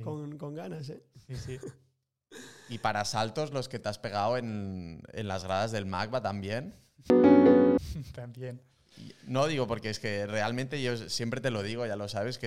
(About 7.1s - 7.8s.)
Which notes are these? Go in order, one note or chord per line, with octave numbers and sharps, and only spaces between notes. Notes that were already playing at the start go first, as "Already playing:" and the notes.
Already playing: F#3 B3 D4
G2 C#4
B3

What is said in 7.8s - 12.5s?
También. No digo porque es que realmente yo siempre te lo digo, ya lo sabes, que